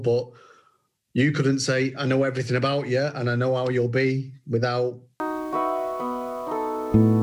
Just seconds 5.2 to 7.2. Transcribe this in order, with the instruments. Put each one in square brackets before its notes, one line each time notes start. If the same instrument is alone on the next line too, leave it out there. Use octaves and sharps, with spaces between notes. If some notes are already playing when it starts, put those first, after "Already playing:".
Already playing: [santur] D#4 F#4
F#4 B4 E5
B3
D#4 A4
[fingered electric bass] A2 [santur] B3